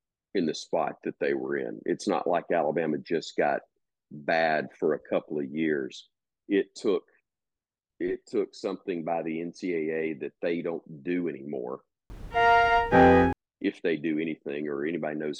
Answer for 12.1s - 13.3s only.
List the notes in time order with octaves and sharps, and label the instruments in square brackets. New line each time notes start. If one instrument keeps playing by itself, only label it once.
[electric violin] A#4 A#5 [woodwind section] F5
[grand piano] F2 G4 [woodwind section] B4 D#5 G5 [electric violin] G#5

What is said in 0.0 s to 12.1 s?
in the spot that they were in. It's not like Alabama just got bad for a couple of years. It took it took something by the NCAA that they don't do anymore.